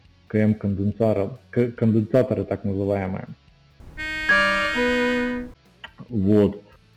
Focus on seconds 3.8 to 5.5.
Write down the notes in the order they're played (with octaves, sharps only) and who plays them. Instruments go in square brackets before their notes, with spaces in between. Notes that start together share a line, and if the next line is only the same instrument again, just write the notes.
[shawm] D#4
[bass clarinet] G3 [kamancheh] D5 F6 [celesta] G#6
[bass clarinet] B3 [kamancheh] B4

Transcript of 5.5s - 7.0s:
Вот.